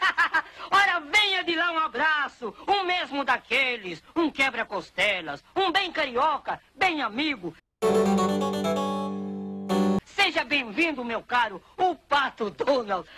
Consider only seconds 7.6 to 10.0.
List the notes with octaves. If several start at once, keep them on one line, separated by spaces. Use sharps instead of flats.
G2 D3 F#3 A3 A4
A3 A4
G3 G4
F#3 F#4
D4
C#4
D4
E3 E4
C#4
G2 F#3 D4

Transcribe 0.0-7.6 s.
Um quebra-costelas, um bem carioca, bem amigo.